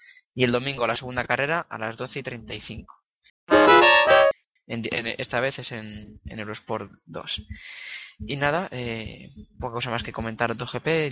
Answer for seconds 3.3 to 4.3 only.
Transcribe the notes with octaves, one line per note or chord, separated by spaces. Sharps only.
F3 D#4 G#4 C#5
F4 G#4 B4 E5
C#5 D5 A5 A#5
E4 G4 C#5 D#5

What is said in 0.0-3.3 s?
Y el domingo, la segunda carrera a las 12 y 35.